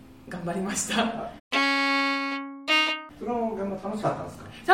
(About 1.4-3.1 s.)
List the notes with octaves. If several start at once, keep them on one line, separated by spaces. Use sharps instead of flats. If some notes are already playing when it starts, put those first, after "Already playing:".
C#4
D#4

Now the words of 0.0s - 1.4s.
頑張りました。